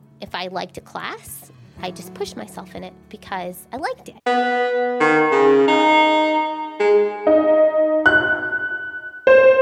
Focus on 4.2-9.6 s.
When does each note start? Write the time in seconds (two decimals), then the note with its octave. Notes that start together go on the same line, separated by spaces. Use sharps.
4.26 B3
5.00 D#3
5.31 C#3
5.68 D#4
6.80 G#3
7.27 D#4
8.06 F#6
9.27 C5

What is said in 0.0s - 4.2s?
if I liked a class, I just pushed myself in it because I liked it.